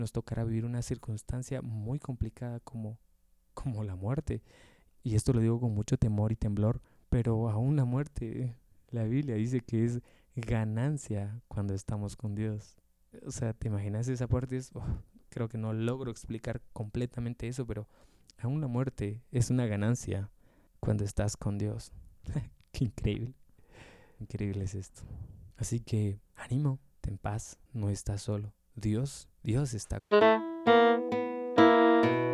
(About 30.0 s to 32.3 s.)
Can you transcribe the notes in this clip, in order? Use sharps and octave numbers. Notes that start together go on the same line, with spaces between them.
G#3
A3 E4
A#3 B3
B3
A#3 E4
B2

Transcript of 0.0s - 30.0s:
nos tocará vivir una circunstancia muy complicada como, como la muerte. Y esto lo digo con mucho temor y temblor, pero aún la muerte, la Biblia dice que es ganancia cuando estamos con Dios. O sea, ¿te imaginas esa parte? Es, oh, creo que no logro explicar completamente eso, pero aún la muerte es una ganancia cuando estás con Dios. Qué increíble. Increíble es esto. Así que ánimo, ten paz, no estás solo. Dios Dios está